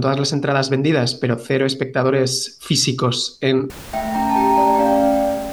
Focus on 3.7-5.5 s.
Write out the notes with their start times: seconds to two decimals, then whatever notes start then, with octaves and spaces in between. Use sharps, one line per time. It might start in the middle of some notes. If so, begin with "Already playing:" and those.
3.93 A3 E5 G5
4.15 C#4 G5 A#5
4.29 A5
4.36 G4 G5 A#5
4.57 A3 D5
4.75 G5
4.79 C#4 D5 F5